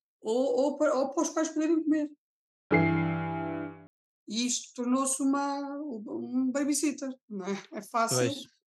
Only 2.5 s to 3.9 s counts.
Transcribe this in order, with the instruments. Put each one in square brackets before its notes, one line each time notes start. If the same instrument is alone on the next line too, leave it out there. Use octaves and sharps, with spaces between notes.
[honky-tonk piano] G2 E3 C7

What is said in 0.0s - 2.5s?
ou, ou, para, ou para os pais poderem comer.